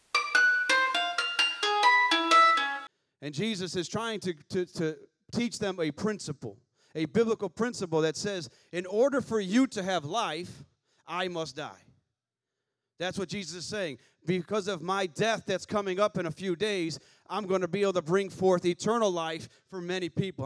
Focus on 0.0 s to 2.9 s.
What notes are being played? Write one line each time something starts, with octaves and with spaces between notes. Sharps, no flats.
D6
F#6
C5
F5
F6
F6
G#4
B5
E4
E5
C#4